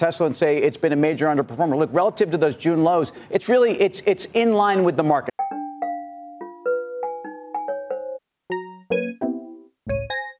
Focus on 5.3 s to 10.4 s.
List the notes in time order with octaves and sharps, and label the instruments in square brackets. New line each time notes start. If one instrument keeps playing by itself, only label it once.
[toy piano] G5
D4
F5
F4
B4
G#5
D#4
G#5
C#5
C5
[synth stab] F#3 A#5
F#3 A#3 C#4 B4 G#6 D#7
B3 C4 E4 G4
G1 C#2 A2 C#5 D#7
C5 G#5 A#6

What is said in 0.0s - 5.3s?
Tesla and say it's been a major underperformer. Look, relative to those June lows, it's really it's it's in line with the market.